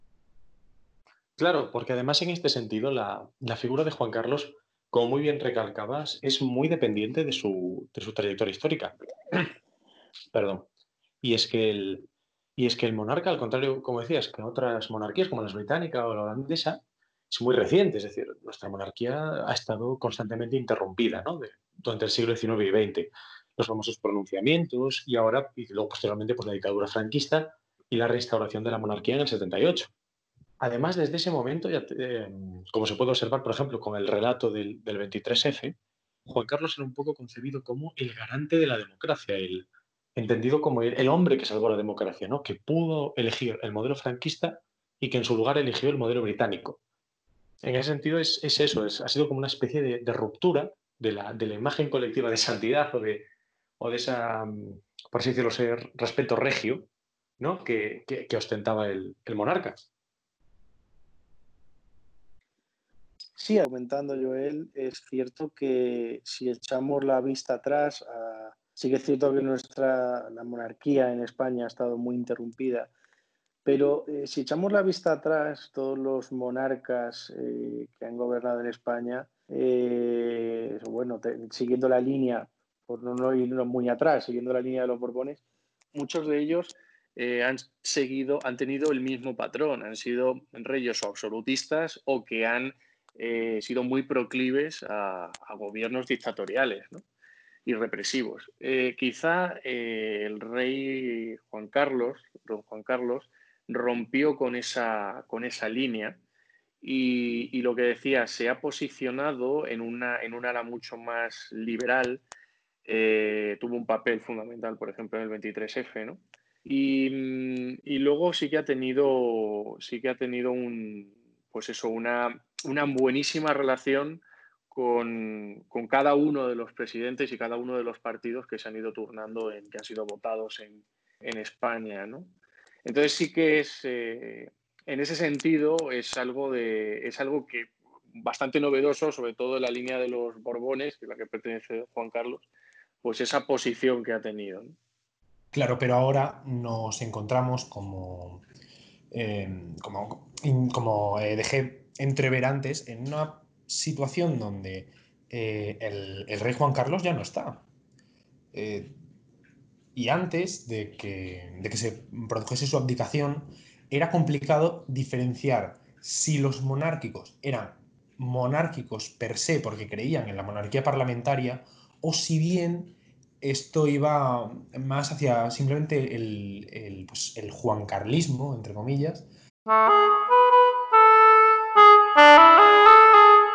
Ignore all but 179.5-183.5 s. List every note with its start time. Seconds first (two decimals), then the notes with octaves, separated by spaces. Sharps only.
179.68 A3
179.88 G#4
180.30 B4
180.51 B4
180.93 A4
181.76 G#4
182.17 D4
182.37 E4
182.58 G#4
182.87 A4
183.14 G#4